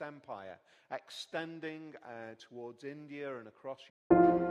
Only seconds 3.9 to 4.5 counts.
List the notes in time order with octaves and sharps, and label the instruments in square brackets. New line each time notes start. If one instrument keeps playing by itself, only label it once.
[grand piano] F3 [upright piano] F4